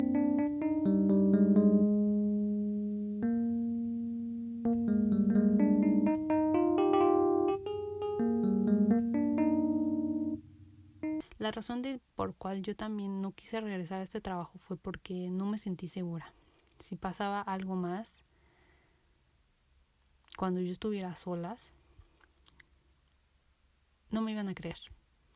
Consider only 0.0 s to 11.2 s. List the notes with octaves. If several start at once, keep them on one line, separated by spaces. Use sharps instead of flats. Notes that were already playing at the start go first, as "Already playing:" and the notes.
Already playing: A#3 C4 D4
D4
D4
D#4
G3
G3
G#3
G#3
A#3
A#3
G#3
G3
A#3
G#3
D4
D#4
D#4
D#4
F4
G4
G4
F4
G4
G#4
G#4
A#3
G3
G#3
A#3
D4
D#4
D#4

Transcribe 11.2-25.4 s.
la razón de por cual yo también no quise regresar a este trabajo fue porque no me sentí segura. Si pasaba algo más, cuando yo estuviera a solas, no me iban a creer.